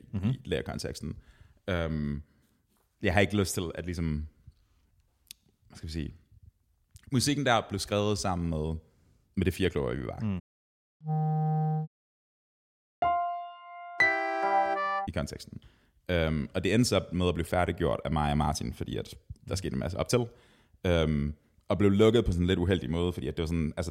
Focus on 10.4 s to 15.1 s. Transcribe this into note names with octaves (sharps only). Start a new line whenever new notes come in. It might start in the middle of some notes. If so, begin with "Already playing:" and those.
D#3
F5 C6
E4 G4 G5 B6
G3
D5